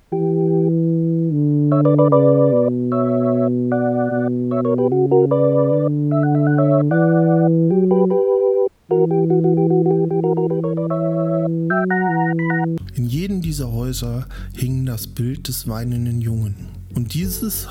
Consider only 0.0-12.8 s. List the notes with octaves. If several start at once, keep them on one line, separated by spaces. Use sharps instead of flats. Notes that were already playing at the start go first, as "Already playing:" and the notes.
E3 G4
D3
C#5 E5
B4 D5
B4 D5
C#3 B4 D5
B2
C#5 E5
D5 F#5
B2
C#5 E5
A#4 C#5
G4 B4
C#3 F#4
F#4 A#4
B4 D5
D3
E5
F#5
E5
F#5
C#5 E5
E3 D5 F#5
F#3 G4
G4 B4
G4 B4
E3 F#4 A#4
G4
F#4
F#4
G4
F#4
F#4
G4
E3 G4
F#4 A#4
F#4 A#4
G4 B4
A#4 C#5
B4 D5
C#5 E5
F#3 E5 G5
F#5 A#5
E3
B5
F#5 A#5